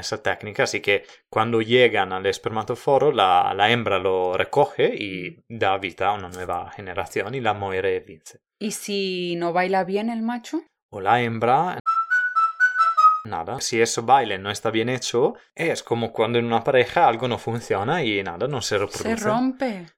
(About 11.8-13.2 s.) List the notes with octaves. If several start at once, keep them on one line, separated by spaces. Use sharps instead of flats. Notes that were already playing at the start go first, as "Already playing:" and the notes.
E6
F#6
E6
F#6
E6
D#6